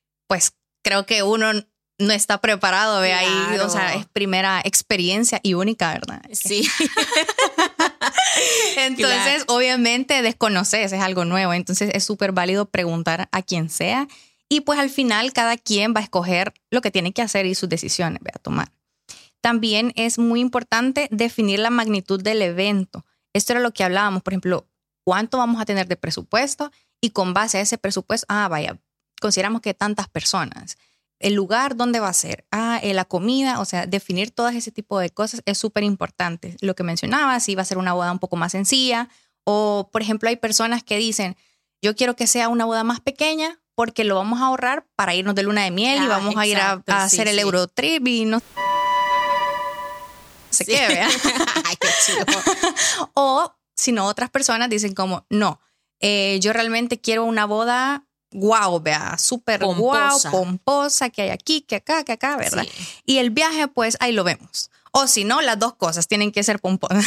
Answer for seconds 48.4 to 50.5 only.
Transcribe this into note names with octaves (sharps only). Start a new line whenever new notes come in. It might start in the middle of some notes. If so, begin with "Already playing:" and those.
D5 B5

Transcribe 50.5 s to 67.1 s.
sé qué, ¿vea? Ay, qué chido. o sino otras personas dicen como, no, eh, yo realmente quiero una boda guau, vea, súper guau, pomposa, que hay aquí, que acá, que acá, ¿verdad? Y el viaje, pues ahí lo vemos. O si no, las dos cosas tienen que ser pomposas.